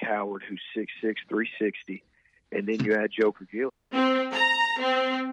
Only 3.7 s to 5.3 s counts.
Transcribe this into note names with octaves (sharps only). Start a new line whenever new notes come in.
C4
A#5
C4